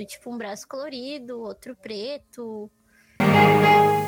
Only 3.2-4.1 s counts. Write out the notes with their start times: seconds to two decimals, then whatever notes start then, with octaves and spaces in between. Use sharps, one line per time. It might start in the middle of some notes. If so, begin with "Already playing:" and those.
Already playing: G#2 D#3 G3 A#3
3.32 G#4
3.61 G#4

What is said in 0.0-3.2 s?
Tipo, um braço colorido, outro preto,